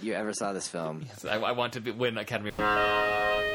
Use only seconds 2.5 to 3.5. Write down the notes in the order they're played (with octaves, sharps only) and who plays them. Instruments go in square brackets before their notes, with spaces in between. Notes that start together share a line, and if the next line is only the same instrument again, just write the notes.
[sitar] G#2
[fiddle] D#5